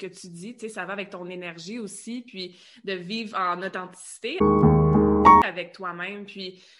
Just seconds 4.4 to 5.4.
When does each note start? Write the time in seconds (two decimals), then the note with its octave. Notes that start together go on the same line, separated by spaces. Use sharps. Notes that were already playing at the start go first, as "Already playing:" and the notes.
Already playing: D#2 D#3 G#3 C#6
4.63 D#2
4.94 D#3 G#3
5.25 A#5 C#6